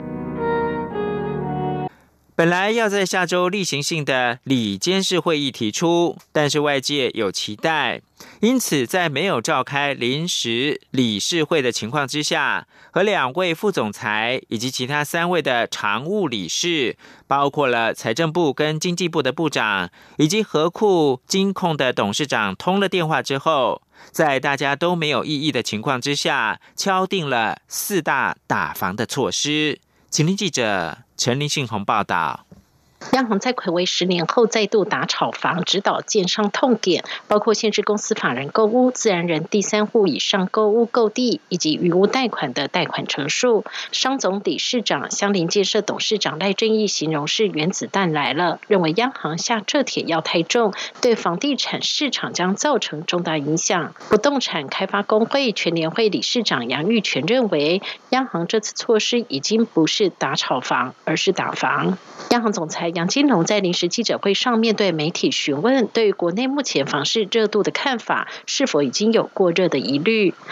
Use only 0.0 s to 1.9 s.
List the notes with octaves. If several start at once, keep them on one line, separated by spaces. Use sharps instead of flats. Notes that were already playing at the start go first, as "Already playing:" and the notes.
Already playing: F1 D#2 D#3 F#3 B3
A#4
D2 D3 F#3 A#3 G#4
F#4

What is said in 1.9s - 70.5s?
本来要在下周例行性的里监事会议提出，但是外界有期待，因此在没有召开临时理事会的情况之下，和两位副总裁以及其他三位的常务理事，包括了财政部跟经济部的部长，以及和库金控的董事长通了电话之后，在大家都没有异议的情况之下，敲定了四大打防的措施。请听记者陈林信宏报道。央行在暌违十年后再度打炒房，指导建商痛点，包括限制公司法人购屋、自然人第三户以上购屋购地以及余屋贷款的贷款成数。商总理事长相邻建设董事长赖正义形容是原子弹来了，认为央行下这铁药太重，对房地产市场将造成重大影响。不动产开发工会全联会理事长杨玉泉认为，央行这次措施已经不是打炒房，而是打房。央行总裁杨金龙在临时记者会上面对媒体询问，对国内目前房市热度的看法，是否已经有过热的疑虑？